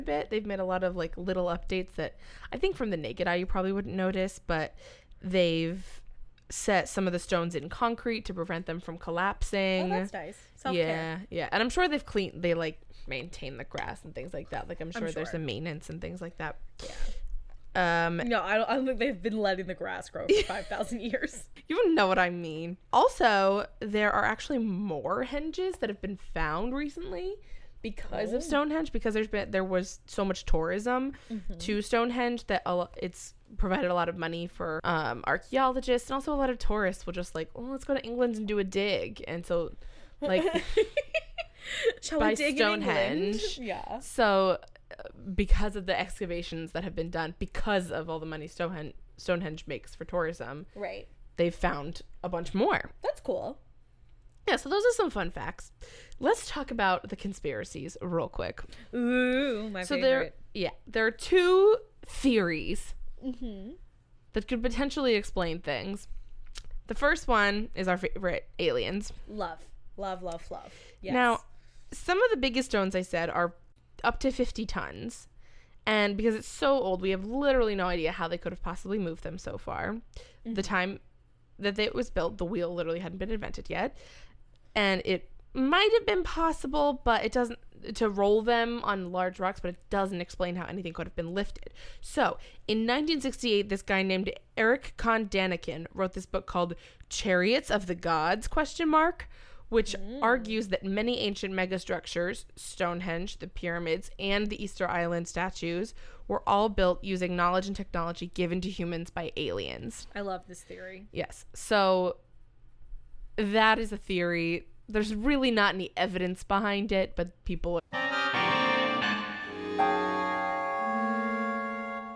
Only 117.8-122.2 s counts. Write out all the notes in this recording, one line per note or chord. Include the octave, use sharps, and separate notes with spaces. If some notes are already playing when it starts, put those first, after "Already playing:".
C4 C#4 D5 A#5
G4 D#6 F6
G#2 F3 B3 G4 D5 A#5 C6 C#6
D3 A#3 C4
G#2 C5 A5 F#6
F#2 D#4 G#4
C#5 F5 G5 A5 D#6
A3 A#3